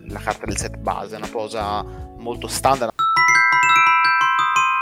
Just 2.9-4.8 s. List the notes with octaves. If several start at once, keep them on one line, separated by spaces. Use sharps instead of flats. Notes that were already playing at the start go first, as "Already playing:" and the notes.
E6
B5 B6
C7
G6
B5
E7
E6
D7
B5
G6
C6
D#6
C6 D#7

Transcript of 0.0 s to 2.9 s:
la carta del set base, è una cosa molto standard,